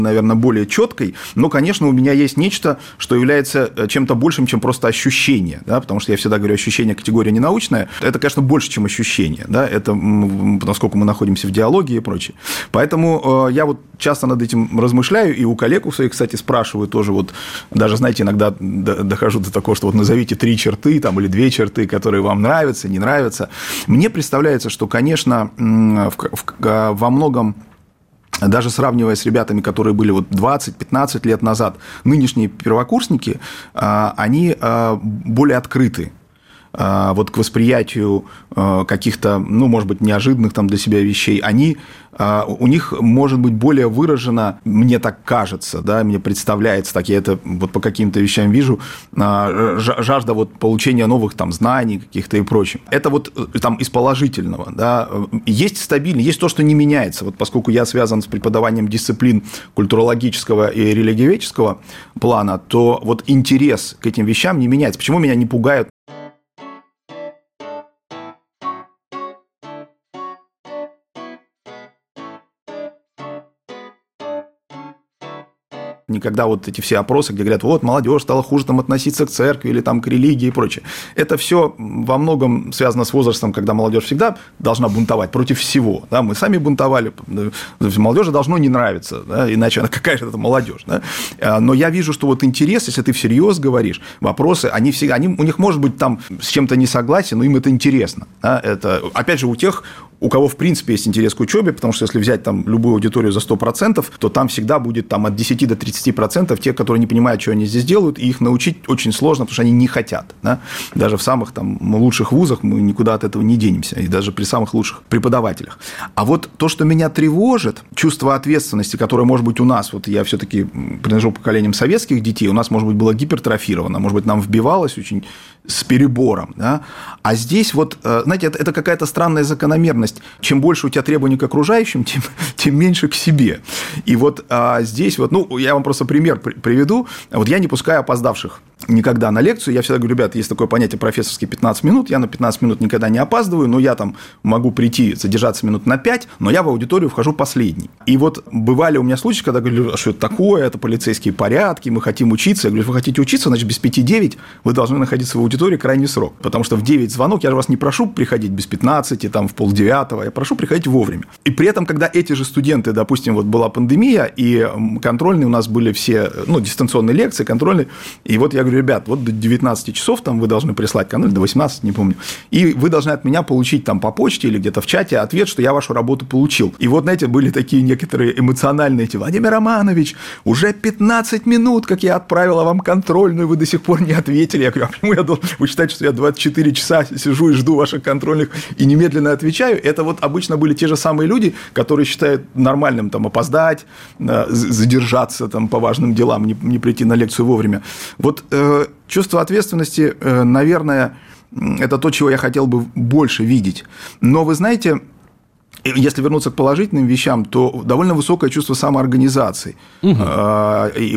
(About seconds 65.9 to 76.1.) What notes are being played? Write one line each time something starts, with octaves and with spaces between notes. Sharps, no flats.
D3 G#3 B3
F#3 A3 C#4
E3 B3 D4
A2 G#3 D4 A4
A2 E3 B3 E4 B4
A2 F#3 C#4 F#4 C#5
G#3 C#4 F#4 C#5
D3 A3 E4
F#3 C#4 F#4
F#3 B3 D4
F#3 B3 E4
B2 G#3 B3
A2 E3 A3 C#4
E3 G#3 D4
C#3 F#3 A3 D4
G#3 B3 F#4 B4
A2 G#3 D4 G#4 D5
D3 F#3 C#4
D3 F#3 A3 E4 B4
C#3 E3 G#3 B3 D4